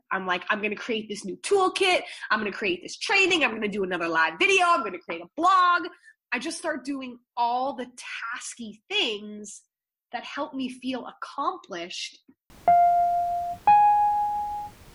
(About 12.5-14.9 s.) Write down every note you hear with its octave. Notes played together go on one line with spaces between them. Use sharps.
F5
G#5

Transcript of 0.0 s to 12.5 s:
I'm like, I'm to create this new toolkit. I'm to create this training. I'm to do another live video. I'm to create a blog. I just start doing all the tasky things that help me feel accomplished